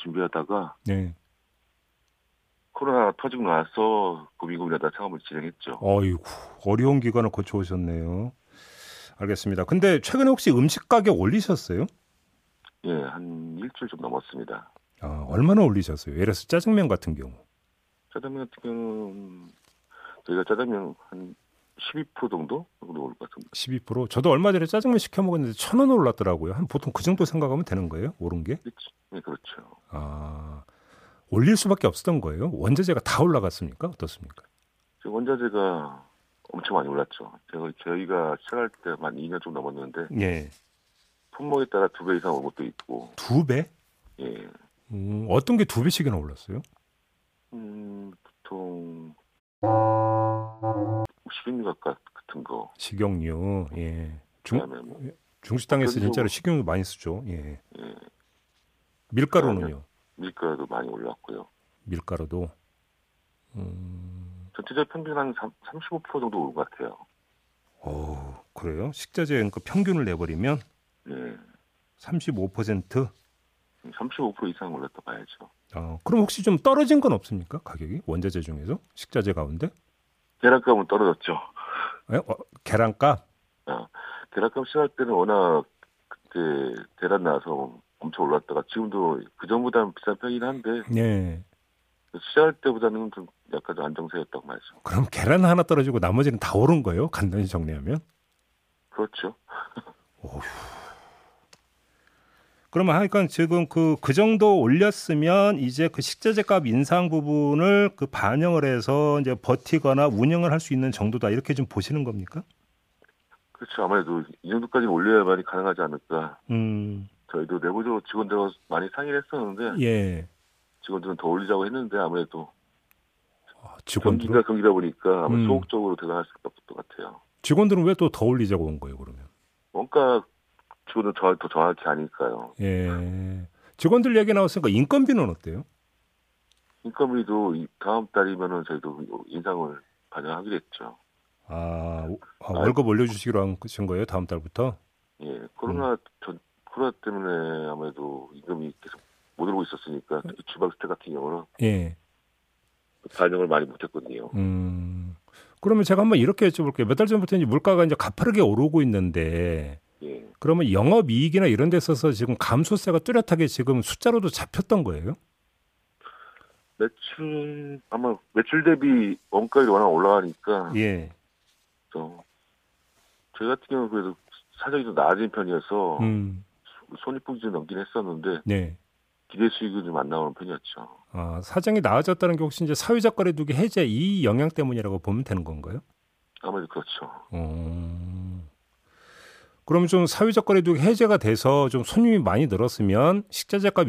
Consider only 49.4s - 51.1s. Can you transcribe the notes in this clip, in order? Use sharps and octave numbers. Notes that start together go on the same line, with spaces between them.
G#2
A2
A2
G#2
A2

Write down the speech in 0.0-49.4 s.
준비하다가 네. 코로나 터지고 나서 고민고민하다 창업을 진행했죠. 어이구 어려운 기간을 거쳐오셨네요. 알겠습니다. 근데 최근에 혹시 음식 가격 올리셨어요? 예, 한 일주일 좀 넘었습니다. 아, 얼마나 올리셨어요? 예를 들어서 짜장면 같은 경우. 짜장면 같은 경우는 저희가 짜장면 한12% 정도 정도 오를 것 같습니다. 12%? 저도 얼마 전에 짜장면 시켜 먹었는데 천원 올랐더라고요. 한 보통 그 정도 생각하면 되는 거예요? 오른 게? 그렇죠. 네, 그렇죠. 아, 올릴 수밖에 없었던 거예요? 원자재가 다 올라갔습니까? 어떻습니까? 원자재가 엄청 많이 올랐죠. 제가 저희가 시작할 때만 2년 좀 넘었는데, 예. 품목에 따라 두배 이상 올 것도 있고. 두 배? 예. 음, 어떤 게두 배씩이나 올랐어요? 음, 보통